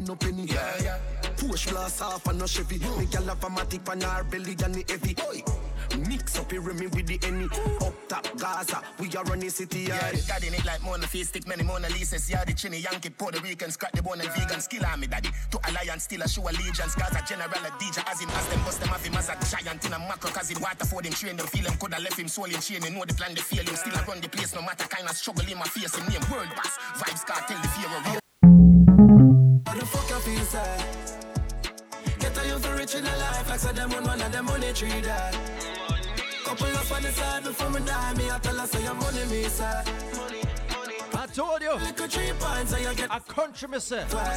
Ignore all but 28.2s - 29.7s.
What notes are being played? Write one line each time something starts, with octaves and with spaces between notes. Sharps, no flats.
C2 F3
C2
C2
C2 F#3
G#3
C3
G#3
C3 C4
C3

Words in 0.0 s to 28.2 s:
No penny. Yeah, yeah. Push blast off and no Chevy. Me gal have a matic on her belly and the heavy. Oi. Mix up here me with the enemy. Up top Gaza, we are running city Yeah, yard. daddy it like Mona Face, stick many Mona Lisa's. Yeah, the chinny Yankee, Puerto Rican, scratch the bone and vegan. Skill on me, daddy. To alliance, still a show allegiance. Gaza general, a DJ, as him, as them bust them, have him as a giant in a macro. Cause him water for them train, them feel him, coulda left him soul in chain. They know the plan, they feel him. Still I run the place, no matter kind of struggle in my face. Him name, world boss. Vibes cartel, the fear of real.